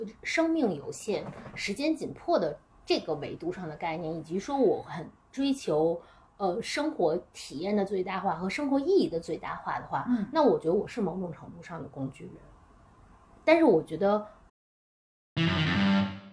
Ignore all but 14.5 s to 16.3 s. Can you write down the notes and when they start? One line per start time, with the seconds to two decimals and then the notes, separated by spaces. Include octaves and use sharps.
15.37 E3
15.47 F#2
15.57 D#3
15.66 F2
15.76 G2